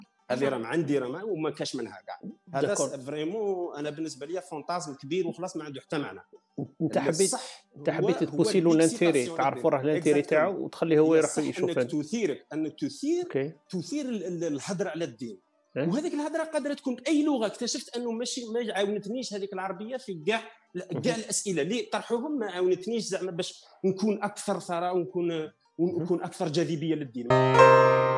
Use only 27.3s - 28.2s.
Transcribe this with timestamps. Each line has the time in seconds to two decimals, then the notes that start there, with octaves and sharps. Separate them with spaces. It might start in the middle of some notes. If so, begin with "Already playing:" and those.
Already playing: C3 D#5
27.54 A#4
27.59 C5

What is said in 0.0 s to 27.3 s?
هذه راه عندي راه وما كاش منها كاع. هذا vraiment أنا بالنسبة لي fantasme كبير وخلاص ما عنده حتى معنى. أنت حبيت أنت حبيت تبوسي له ال intérêt تعرفوا راه ال intérêt تاعو وتخليه هو يروح يشوف إنك تثيرك إنك تثير تثير الهدر على الدين. إيه؟ وهذيك الهضره قادرة تكون بأي لغة. اكتشفت أنه ماشي ما عاونتنيش هذيك العربية في كاع كاع الأسئلة. اللي طرحوهم؟ ما عاونتنيش زعما باش نكون أكثر ثراء ونكون ونكون أكثر جاذبية للدين.